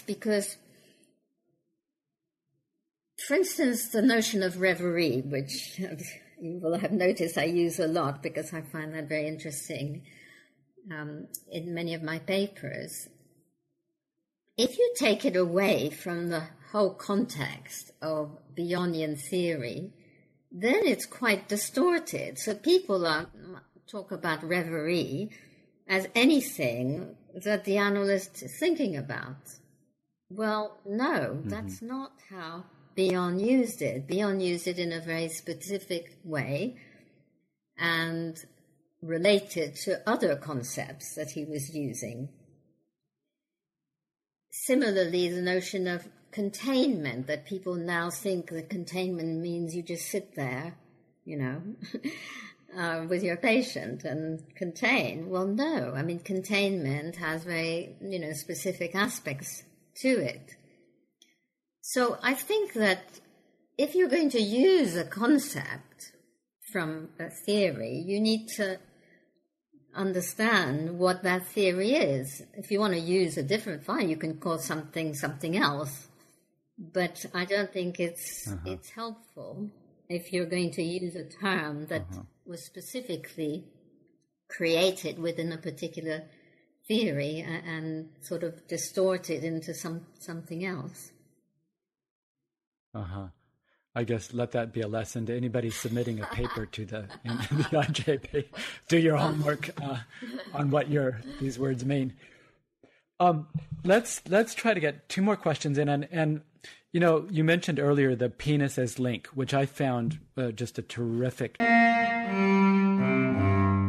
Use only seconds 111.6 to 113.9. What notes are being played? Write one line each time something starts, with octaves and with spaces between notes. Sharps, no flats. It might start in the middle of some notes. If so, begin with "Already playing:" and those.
Already playing: A#3
G3
C3
G2